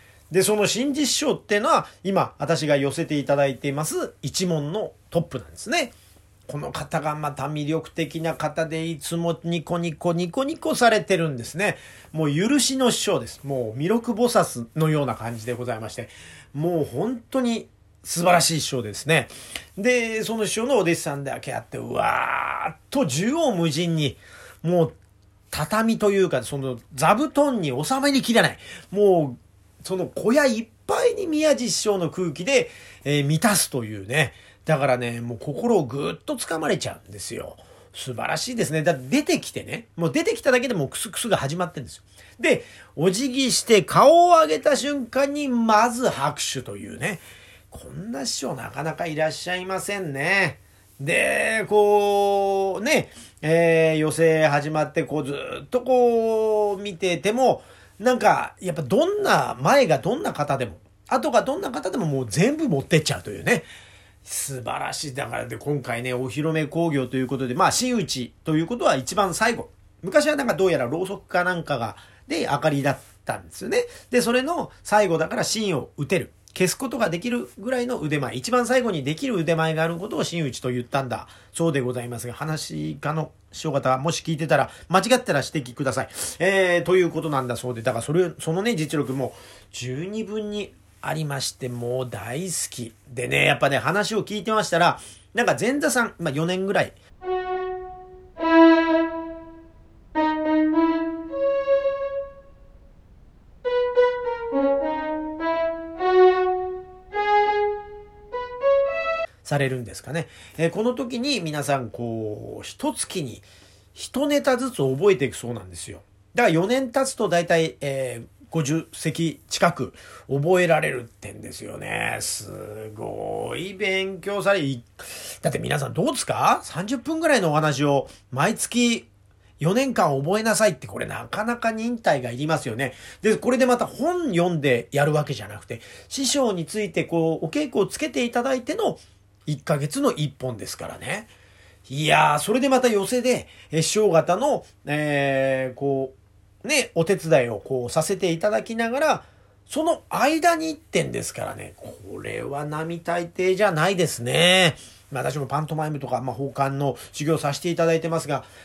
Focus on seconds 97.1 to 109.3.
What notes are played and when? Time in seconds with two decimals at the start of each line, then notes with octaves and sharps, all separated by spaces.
97.25 F#4
98.41 E4
100.16 D#4
100.45 D#4
100.74 E4
101.32 C#5
103.66 B4
103.95 B4
104.25 A#4
104.54 C#4
104.83 D#4
105.41 E4
106.00 F#4
107.15 G#4
108.32 B4
108.61 C#5
108.90 E5